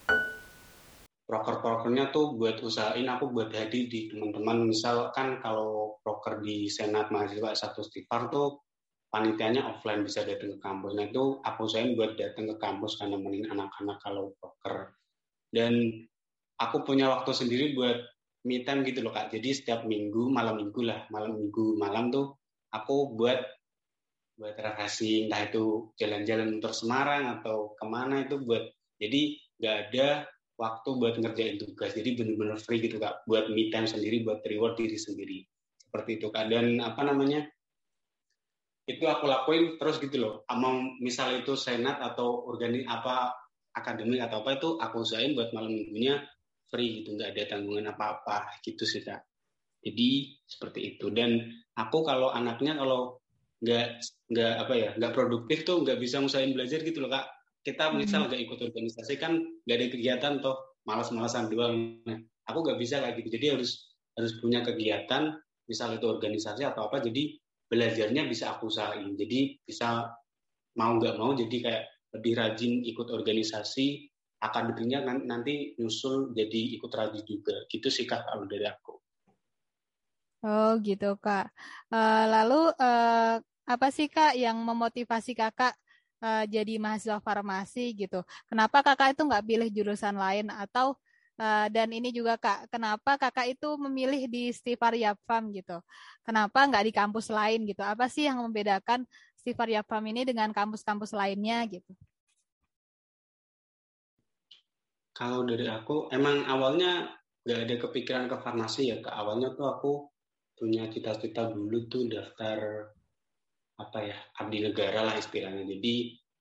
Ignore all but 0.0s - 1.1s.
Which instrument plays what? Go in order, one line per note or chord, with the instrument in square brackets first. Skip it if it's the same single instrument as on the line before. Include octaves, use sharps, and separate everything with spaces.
[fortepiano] F#6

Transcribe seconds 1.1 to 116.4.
proker-prokernya tuh buat usahain aku buat hadir di teman-teman misalkan kalau proker di senat mahasiswa satu stifar tuh panitianya offline bisa datang ke kampus. Nah itu aku usahain buat datang ke kampus karena nemenin anak-anak kalau proker. Dan aku punya waktu sendiri buat me time gitu loh kak. Jadi setiap minggu malam minggu lah malam minggu malam tuh aku buat buat refreshing entah itu jalan-jalan untuk Semarang atau ke mana itu buat jadi nggak ada waktu buat ngerjain tugas jadi bener-bener free gitu kak buat me time sendiri buat reward diri sendiri seperti itu kak dan apa namanya itu aku lakuin terus gitu loh. Mau misal itu senat atau organik apa akademik atau apa itu aku usahain buat malam minggunya free gitu. Nggak ada tanggungan apa-apa gitu sih kak. Jadi seperti itu. Dan aku kalau anaknya kalau nggak nggak apa ya nggak produktif tuh nggak bisa ngusahain belajar gitu loh kak. Kita hmm. misal nggak ikut organisasi kan nggak ada kegiatan toh. Malas-malasan doang. Nah aku nggak bisa kayak gitu. Jadi harus harus punya kegiatan misal itu organisasi atau apa. Jadi belajarnya bisa aku usahain jadi bisa mau nggak mau jadi kayak lebih rajin ikut organisasi akademinya nanti nyusul jadi ikut rajin juga gitu sih kak kalau dari aku Oh gitu Kak. Uh, lalu uh, apa sih Kak yang memotivasi Kakak uh, jadi mahasiswa farmasi gitu? Kenapa Kakak itu nggak pilih jurusan lain atau uh, dan ini juga Kak, kenapa Kakak itu memilih di Stifaria Farm gitu? Kenapa nggak di kampus lain gitu? Apa sih yang membedakan Stifaria Farm ini dengan kampus-kampus lainnya gitu? Kalau dari aku, emang awalnya nggak ada kepikiran ke farmasi ya. Ke awalnya tuh aku punya cita-cita dulu tuh daftar apa ya abdi negara lah istilahnya jadi